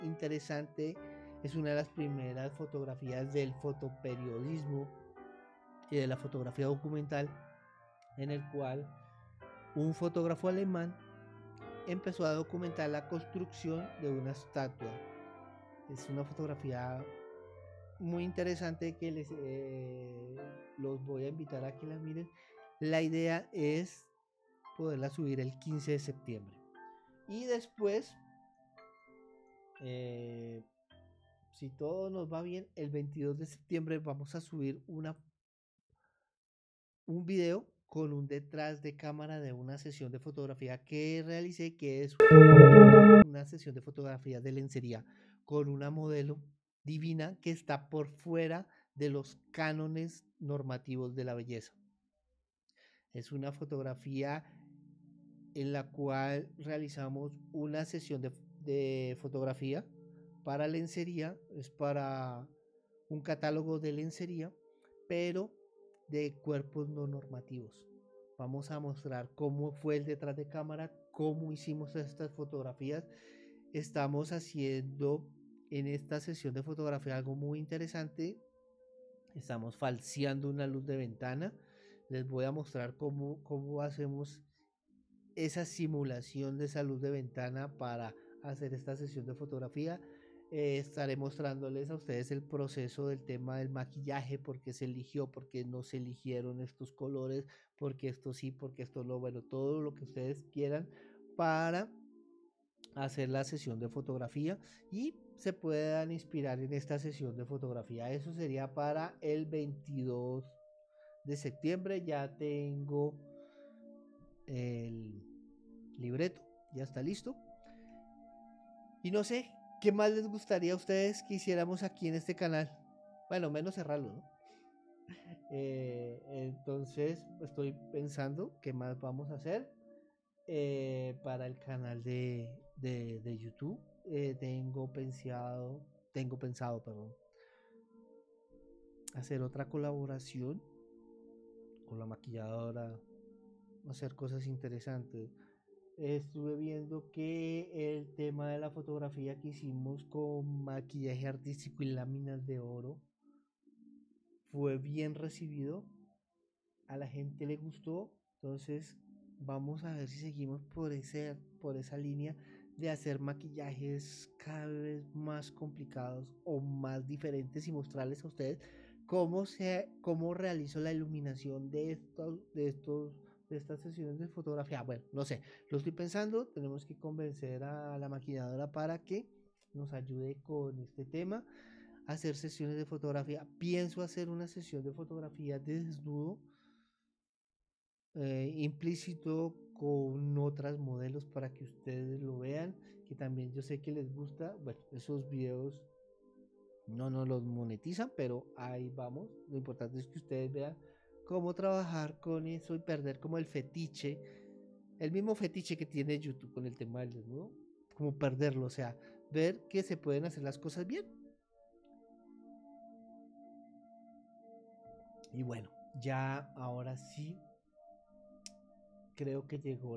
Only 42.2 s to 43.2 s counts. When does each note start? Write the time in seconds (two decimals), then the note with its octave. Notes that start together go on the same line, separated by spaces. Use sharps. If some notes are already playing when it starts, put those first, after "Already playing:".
Already playing: A4
42.31 D#3
42.52 C#3
42.72 G#3
42.93 G#3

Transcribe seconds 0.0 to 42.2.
interesante. Es una de las primeras fotografías del fotoperiodismo y de la fotografía documental en el cual un fotógrafo alemán empezó a documentar la construcción de una estatua. Es una fotografía muy interesante que les eh, los voy a invitar a que la miren. La idea es poderla subir el 15 de septiembre. Y después, eh, si todo nos va bien, el 22 de septiembre vamos a subir una un video con un detrás de cámara de una sesión de fotografía que realicé, que es